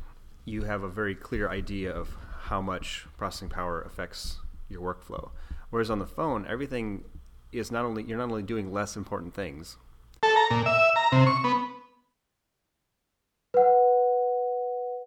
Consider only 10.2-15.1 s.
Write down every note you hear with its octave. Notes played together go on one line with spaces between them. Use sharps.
A4
A#5
A#2
E5
A#5
C3
C#6
B3
B4 F#5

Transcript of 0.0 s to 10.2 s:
You have a very clear idea of how much processing power affects your workflow. Whereas on the phone, everything is not only you're not only doing less important things,